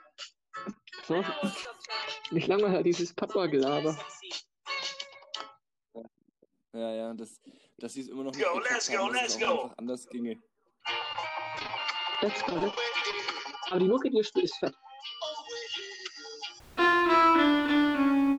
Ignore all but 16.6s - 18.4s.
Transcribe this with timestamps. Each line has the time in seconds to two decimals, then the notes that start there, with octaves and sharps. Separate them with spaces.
16.77 F4
17.07 E4
17.36 D4
17.67 D4
17.97 C#4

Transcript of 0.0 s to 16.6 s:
So. Nicht lange halt dieses Papa-Gelaber. Ja, ja, das, sie es immer noch nicht Go, let's go, haben, let's go. einfach anders ginge. Let's go, let's Aber die Mucke, die er spielt, ist fett.